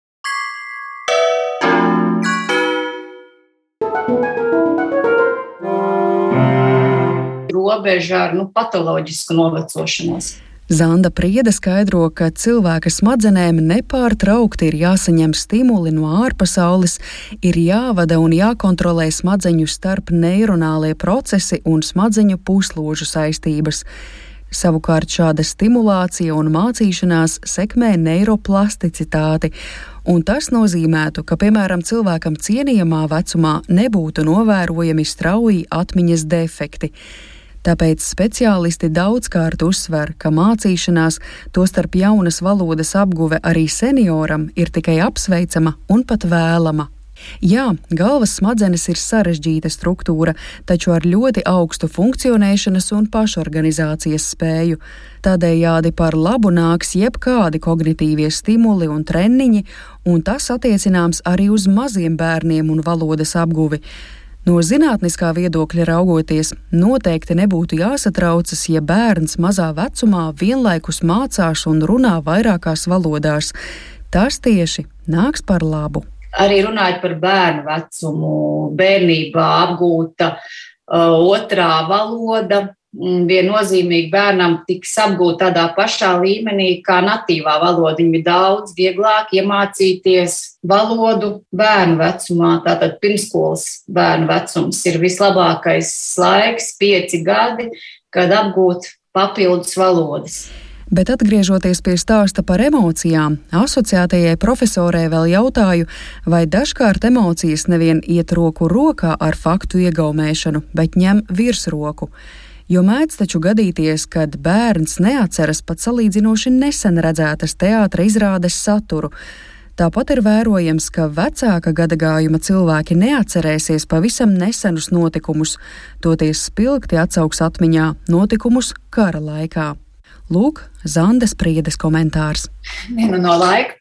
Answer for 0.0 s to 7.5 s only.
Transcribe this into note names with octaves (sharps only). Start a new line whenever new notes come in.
C#6 D6 G#6 B6 C7
B4 D5 E5 F#5 D#6 E6
F3 A3 C4 D4 F4 F#4
C#6 F#6 G#6 B6 D7
D#4 F#4 B4 C#7 G7
A4
F#5
B3
G#5
A#4
E4
D4
F#5
C#5
A#4
C5
F3 G3 F4
C3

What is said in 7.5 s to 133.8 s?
ir robeža ar nu, patoloģisku novecošanos. Zanda Priede skaidro, ka cilvēka smadzenēm nepārtraukti ir jāsaņem stimuli no ārpasaules, ir jāvada un jākontrolē smadzeņu starp neironālie procesi un smadzeņu pusložu saistības. Savukārt šāda stimulācija un mācīšanās sekmē neiroplasticitāti, un tas nozīmētu, ka, piemēram, cilvēkam cienījamā vecumā nebūtu novērojami strauji atmiņas defekti. Tāpēc speciālisti daudzkārt uzsver, ka mācīšanās, tostarp jaunas valodas apguve arī senioram, ir tikai apsveicama un pat vēlama. Jā, galvas smadzenes ir sarežģīta struktūra, taču ar ļoti augstu funkcionēšanas un pašorganizācijas spēju. Tādējādi par labu nāks jebkādi kognitīvie stimuli un treniņi, un tas attiecināms arī uz maziem bērniem un valodas apguvi. No zinātniskā viedokļa raugoties, noteikti nebūtu jāsatraucas, ja bērns mazā vecumā vienlaikus mācās un runā vairākās valodās. Tas tieši nāks par labu. Arī runājot par bērnu vecumu, bērnībā apgūta uh, otrā valoda viennozīmīgi bērnam tiks apgūt tādā pašā līmenī kā natīvā valoda. Viņam ir daudz vieglāk iemācīties valodu bērnu vecumā. Tātad pirmskolas bērnu vecums ir vislabākais laiks, pieci gadi, kad apgūt papildus valodas. Bet atgriežoties pie stāsta par emocijām, asociētajai profesorē vēl jautāju, vai dažkārt emocijas nevien iet roku rokā ar faktu iegaumēšanu, bet ņem virsroku jo mēdz taču gadīties, kad bērns neatceras pat salīdzinoši nesen redzētas teātras izrādes saturu. Tāpat ir vērojams, ka vecāka gadagājuma cilvēki neatcerēsies pavisam nesenus notikumus, toties spilgti atsauks atmiņā notikumus kara laikā. Lūk, Zandes priedes komentārs. Vienu no laika